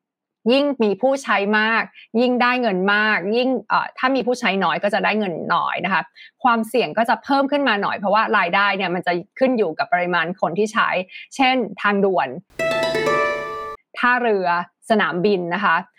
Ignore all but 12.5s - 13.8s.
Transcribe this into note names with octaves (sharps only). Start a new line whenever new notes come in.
E5
A5
B5
A4
D5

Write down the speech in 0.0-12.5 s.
ยิ่งมีผู้ใช้มากยิ่งได้เงินมาก ยิ่งถ้ามีผู้ใช้น้อยก็จะได้เงินน้อยนะคะความเสี่ยงก็จะเพิ่มขึ้นมาหน่อยเพราะว่ารายได้เนี่ยมันจะขึ้นอยู่กับปริมาณคนที่ใช้เช่น ทางด่วน